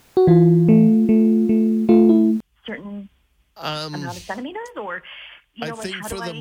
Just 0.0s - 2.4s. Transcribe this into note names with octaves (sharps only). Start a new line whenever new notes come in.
F#4
E3 F4
A3
A3
A3
A3 F4
E4